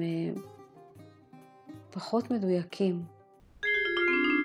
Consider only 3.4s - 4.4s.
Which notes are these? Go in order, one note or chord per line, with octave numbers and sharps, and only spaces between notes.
G#4 G#6 C7 G7
G4
F4
F4 D6 F6 C7
C4
D4
D#4
D4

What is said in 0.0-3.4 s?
אה, פחות מדויקים